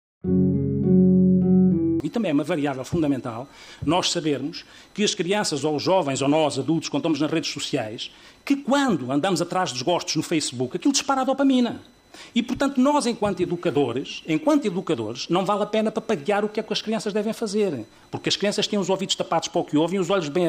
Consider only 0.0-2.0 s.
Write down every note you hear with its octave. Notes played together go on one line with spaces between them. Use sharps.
F#2 C#3 F#3
G#3
F#3
F#3
E3